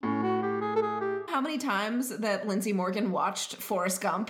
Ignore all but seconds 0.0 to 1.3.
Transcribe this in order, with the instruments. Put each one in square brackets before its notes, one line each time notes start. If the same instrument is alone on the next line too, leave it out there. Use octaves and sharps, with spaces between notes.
[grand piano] A2 [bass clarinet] C#4
[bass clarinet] F#4
G4
G#4
A4
G#4
G4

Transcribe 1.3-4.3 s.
how many times that Lindsey Morgan watched Forrest Gump